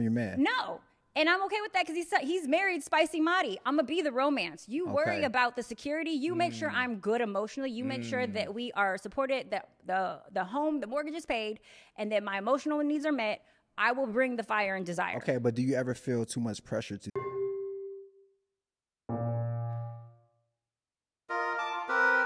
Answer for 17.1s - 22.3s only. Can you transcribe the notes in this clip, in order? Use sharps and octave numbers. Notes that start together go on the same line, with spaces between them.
G4
A#2
F4 A#4 D#5
A5 D6
F4
C4 G4 A#4 B4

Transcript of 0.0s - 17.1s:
your man. no. And I'm okay with that because he's he's married Spicy Mari. I'm gonna be the romance. You worry about the security. You make sure Mm. I'm good emotionally. You make sure Mm. that we are supported, that the the home, the mortgage is paid, and that my emotional needs are met. I will bring the fire and desire. Okay, but do you ever feel too much pressure to